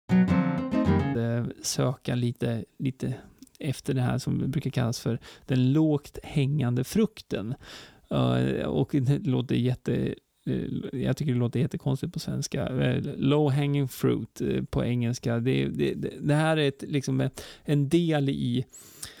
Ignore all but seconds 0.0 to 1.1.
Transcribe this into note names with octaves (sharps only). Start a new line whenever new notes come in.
B2 F#3
D3 F3 F#3 C4
C4
A3 C4 D#4
F#2 D#3 G3 A#3
C#3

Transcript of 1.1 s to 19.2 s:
eh, söka lite, lite efter det här som brukar kallas för den lågt hängande frukten. Uh, och det låter jätte... Eh, jag tycker det låter jättekonstigt på svenska. Eh, low hanging fruit på engelska. Det, det, det, här är ett, liksom en del i